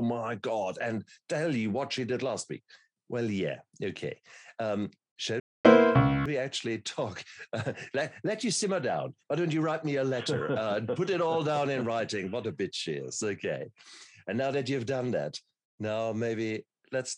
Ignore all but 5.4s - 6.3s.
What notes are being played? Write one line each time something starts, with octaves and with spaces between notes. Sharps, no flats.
A#3 B3 E4 C5
C#2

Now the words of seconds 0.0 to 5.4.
my God, and tell you what she did last week. Well, yeah, okay. Um, shall